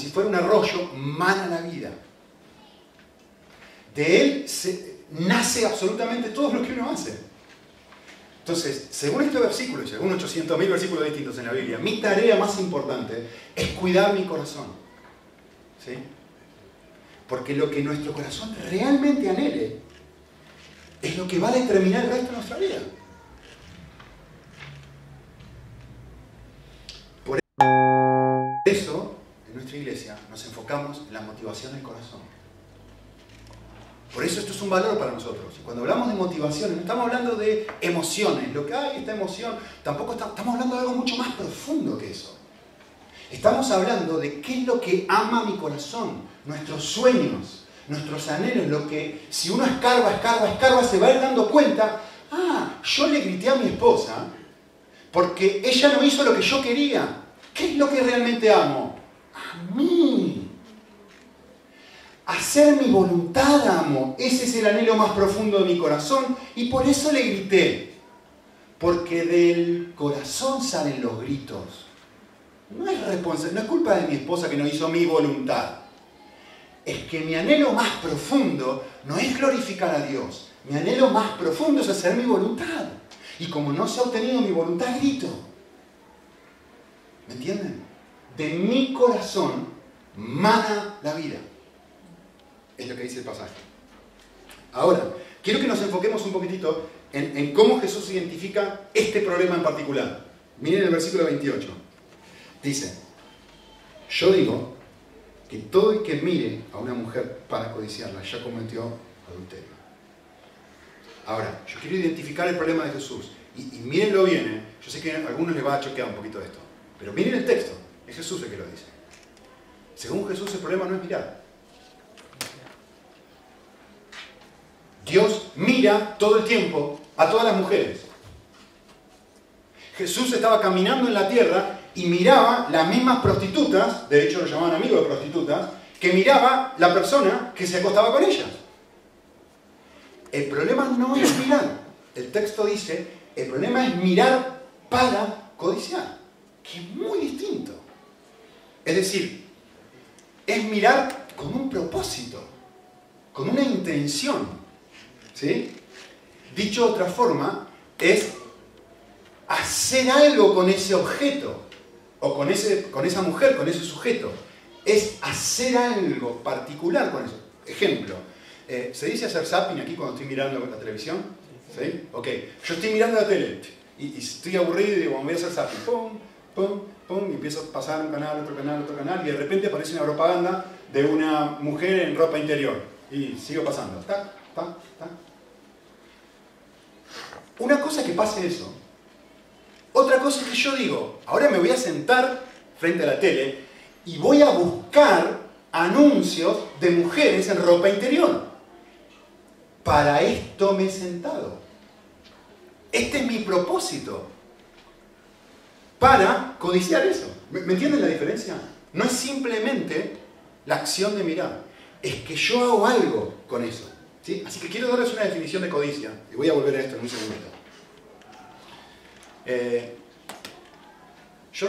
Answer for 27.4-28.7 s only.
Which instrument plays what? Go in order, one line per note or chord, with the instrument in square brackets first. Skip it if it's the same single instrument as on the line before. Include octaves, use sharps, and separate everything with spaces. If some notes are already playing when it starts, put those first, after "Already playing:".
[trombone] C3 [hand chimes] G#5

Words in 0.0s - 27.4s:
si fuera un arroyo, mana la vida. De él nace absolutamente todo lo que uno hace. Entonces, según este versículo y según 800.000 versículos distintos en la Biblia, mi tarea más importante es cuidar mi corazón. ¿Sí? Porque lo que nuestro corazón realmente anhele es lo que va a determinar el resto de nuestra vida. Por